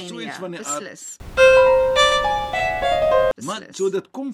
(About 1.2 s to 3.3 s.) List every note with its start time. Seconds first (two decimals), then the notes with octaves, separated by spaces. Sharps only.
1.37 C5 F6
1.48 F6
1.57 B5
1.66 A#5
1.96 D5
2.24 G#5
2.53 E5 F#5
2.82 C#5 F5
2.92 D#5
3.02 D#5
3.11 C5